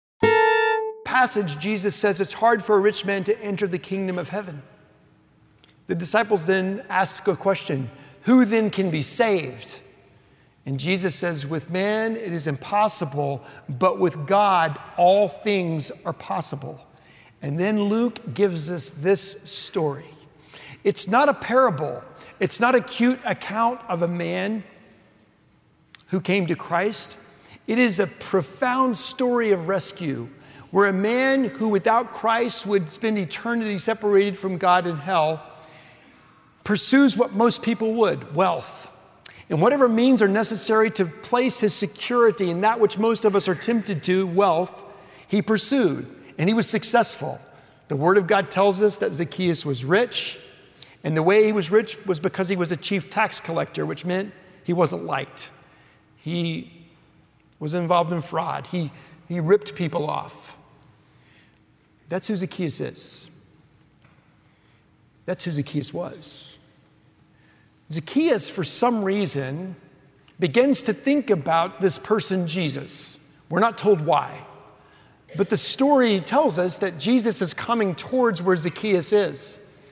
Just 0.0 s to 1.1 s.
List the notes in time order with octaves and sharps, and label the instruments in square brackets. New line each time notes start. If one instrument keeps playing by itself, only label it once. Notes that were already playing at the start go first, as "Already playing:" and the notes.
[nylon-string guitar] A4 [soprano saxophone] A#4 [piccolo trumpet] A5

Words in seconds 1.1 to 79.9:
passage, Jesus says it's hard for a rich man to enter the kingdom of heaven. The disciples then ask a question Who then can be saved? And Jesus says, With man it is impossible, but with God all things are possible. And then Luke gives us this story. It's not a parable, it's not a cute account of a man who came to Christ. It is a profound story of rescue where a man who without Christ would spend eternity separated from God in hell pursues what most people would wealth. And whatever means are necessary to place his security in that which most of us are tempted to, wealth, he pursued. And he was successful. The Word of God tells us that Zacchaeus was rich. And the way he was rich was because he was a chief tax collector, which meant he wasn't liked. He was involved in fraud. He, he ripped people off. That's who Zacchaeus is. That's who Zacchaeus was. Zacchaeus, for some reason, begins to think about this person, Jesus. We're not told why. But the story tells us that Jesus is coming towards where Zacchaeus is.